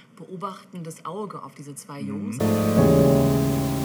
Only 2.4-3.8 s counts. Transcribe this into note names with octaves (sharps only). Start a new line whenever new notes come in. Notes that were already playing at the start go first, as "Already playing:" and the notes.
Already playing: G#2 F3 A3 D5
D#2 C#3 E3 G#3 C#5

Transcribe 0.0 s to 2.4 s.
beobachtendes Auge auf diese zwei Jungs.